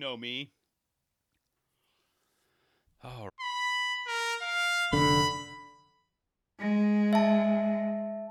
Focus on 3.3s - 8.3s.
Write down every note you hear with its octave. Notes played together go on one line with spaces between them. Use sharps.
B5
A#4
F5
F1 D3 B5
G#3
E5 A5